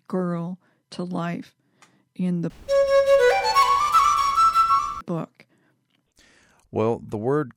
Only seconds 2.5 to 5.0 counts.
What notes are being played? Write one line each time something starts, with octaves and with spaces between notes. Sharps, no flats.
C#5
C#5
C#5
B4
G5
A5
C#6
B5
C#6
D6
E6
C#6
D6
C#6
E6
E6
C#6
D6